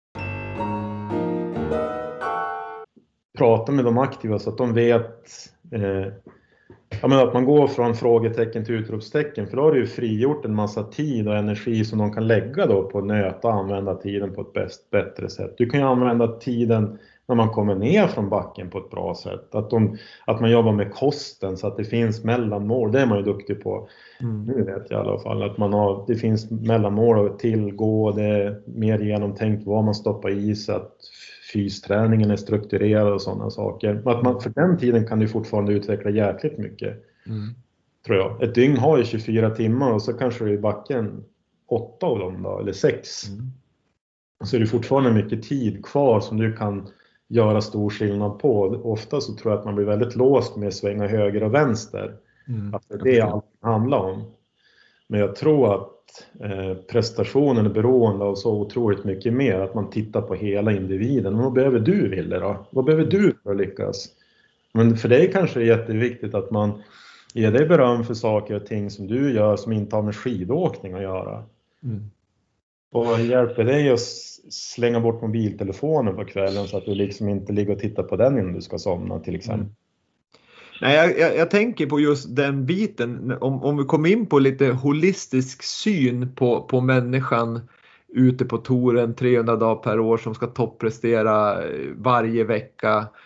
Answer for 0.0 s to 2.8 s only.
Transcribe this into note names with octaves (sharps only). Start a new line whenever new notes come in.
G1 E7
G#2 C#5 A#5
F3 A#3 D#4
D#2 A3 A#3 D4
B4 D#5 F#5 E6
A4 F5 G5 C#6 E6 F#6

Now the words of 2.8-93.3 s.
pratar med de aktiva så att de vet eh, ja, men att man går från frågetecken till utropstecken för då har du ju frigjort en massa tid och energi som de kan lägga då på att nöta och använda tiden på ett bäst, bättre sätt. Du kan ju använda tiden när man kommer ner från backen på ett bra sätt. Att, de, att man jobbar med kosten så att det finns mellanmål, det är man ju duktig på. Mm. Nu vet jag i alla fall att man har, det finns mellanmål att tillgå, det är mer genomtänkt vad man stoppar i sig, att fysträningen är strukturerad och sådana saker. Att man, för den tiden kan du fortfarande utveckla jäkligt mycket. Mm. Tror jag. Ett dygn har ju 24 timmar och så kanske du är i backen åtta av dem då, eller sex. Mm. Så är det fortfarande mycket tid kvar som du kan göra stor skillnad på. Ofta så tror jag att man blir väldigt låst med att svänga höger och vänster. Mm. Att det är det allt handlar om. Men jag tror att eh, prestationen är beroende av så otroligt mycket mer. Att man tittar på hela individen. vad behöver du Wille då? Vad behöver du för att lyckas? Men för dig kanske det är jätteviktigt att man ger dig beröm för saker och ting som du gör som inte har med skidåkning att göra. Mm. Och hjälper dig att slänga bort mobiltelefonen på kvällen så att du liksom inte ligger och tittar på den innan du ska somna till exempel. Mm. Nej, jag, jag, jag, tänker på just den biten, om, om vi kommer in på lite holistisk syn på, på människan ute på touren 300 dagar per år som ska topprestera eh, varje vecka